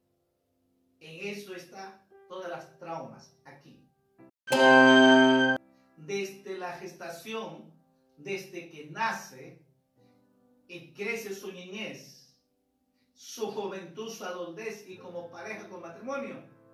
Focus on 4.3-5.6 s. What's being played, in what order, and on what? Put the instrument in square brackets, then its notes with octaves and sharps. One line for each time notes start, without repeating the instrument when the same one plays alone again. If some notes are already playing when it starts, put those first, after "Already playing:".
[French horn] C3 [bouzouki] C4 C5 [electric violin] G6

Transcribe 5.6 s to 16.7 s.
Desde la gestación, desde que nace y crece su niñez, su juventud, su adultez y como pareja con matrimonio,